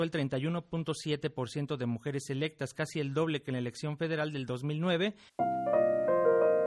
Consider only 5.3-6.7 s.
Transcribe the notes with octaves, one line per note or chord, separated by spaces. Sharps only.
C2 F5
D5
A#2 D#5
F3 C5
A#4
D#5